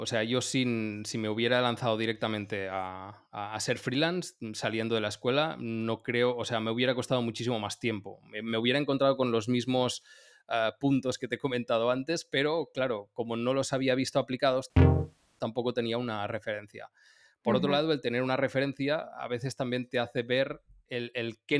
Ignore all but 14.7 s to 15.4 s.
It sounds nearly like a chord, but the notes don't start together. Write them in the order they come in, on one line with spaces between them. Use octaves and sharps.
F2 C3 D#3